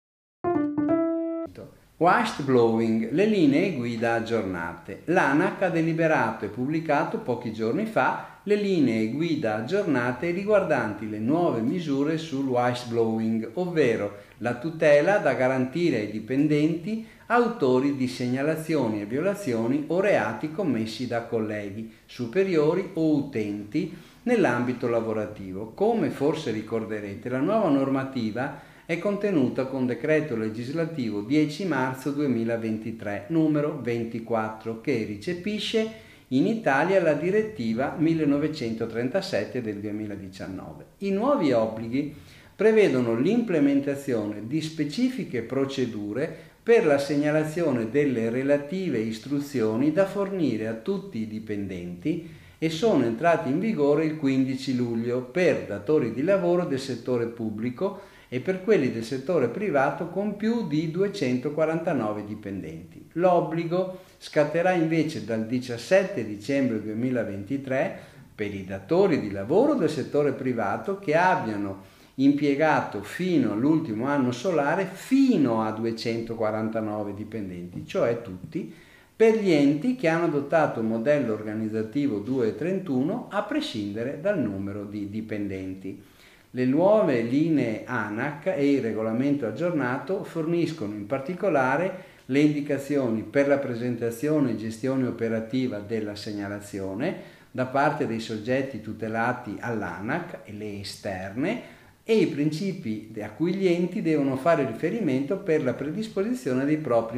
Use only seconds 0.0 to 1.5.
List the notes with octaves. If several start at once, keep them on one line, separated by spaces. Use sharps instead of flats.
F4
D4
D4
E4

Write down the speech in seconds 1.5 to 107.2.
Washed Blowing, le linee guida aggiornate. L'ANAC ha deliberato e pubblicato pochi giorni fa le linee guida aggiornate riguardanti le nuove misure sul blowing, ovvero la tutela da garantire ai dipendenti autori di segnalazioni e violazioni o reati commessi da colleghi, superiori o utenti nell'ambito lavorativo. Come forse ricorderete, la nuova normativa è contenuta con decreto legislativo 10 marzo 2023 numero 24 che recepisce in Italia la direttiva 1937 del 2019. I nuovi obblighi prevedono l'implementazione di specifiche procedure per la segnalazione delle relative istruzioni da fornire a tutti i dipendenti e sono entrati in vigore il 15 luglio per datori di lavoro del settore pubblico e per quelli del settore privato con più di 249 dipendenti. L'obbligo scatterà invece dal 17 dicembre 2023 per i datori di lavoro del settore privato che abbiano impiegato fino all'ultimo anno solare fino a 249 dipendenti, cioè tutti, per gli enti che hanno adottato il modello organizzativo 231 a prescindere dal numero di dipendenti. Le nuove linee ANAC e il regolamento aggiornato forniscono in particolare le indicazioni per la presentazione e gestione operativa della segnalazione da parte dei soggetti tutelati all'ANAC e le esterne e i principi a cui gli enti devono fare riferimento per la predisposizione dei propri